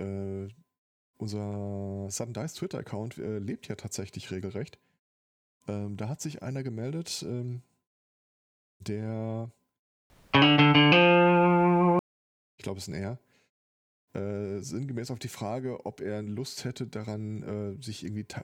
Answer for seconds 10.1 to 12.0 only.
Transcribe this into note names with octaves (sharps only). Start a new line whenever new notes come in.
C#3
D3
D3
D3
F3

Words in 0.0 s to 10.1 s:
Äh, unser Sudden Dice Twitter-Account äh, lebt ja tatsächlich regelrecht. Ähm, da hat sich einer gemeldet, ähm, der,